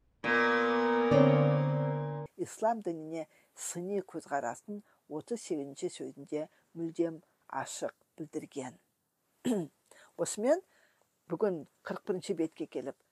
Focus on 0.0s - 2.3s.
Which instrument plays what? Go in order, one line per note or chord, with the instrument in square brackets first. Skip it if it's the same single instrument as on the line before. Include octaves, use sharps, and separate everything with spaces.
[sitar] A#2 [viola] A#3 B3
[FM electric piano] D3 [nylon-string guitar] C4 C#5 D5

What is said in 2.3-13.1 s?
ислам дініне сыни көзқарасын 38 сөзінде мүлдем ашық білдірген. Осымен бүгін 41 бетке келіп